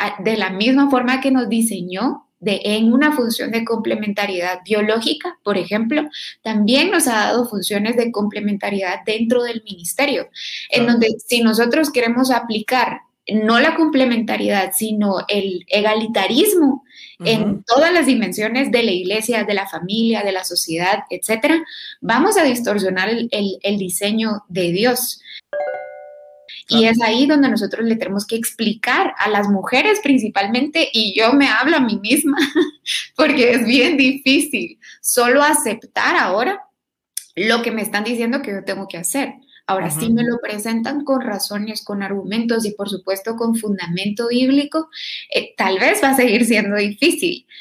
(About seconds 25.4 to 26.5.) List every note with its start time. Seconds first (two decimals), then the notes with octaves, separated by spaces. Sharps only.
25.53 D5
25.60 F#5
25.67 C5
25.74 F#5